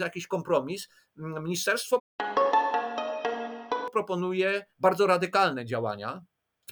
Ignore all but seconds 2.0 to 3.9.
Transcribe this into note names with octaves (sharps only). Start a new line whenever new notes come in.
G#3
C#5
A5
A#3
D#5
A#3
B4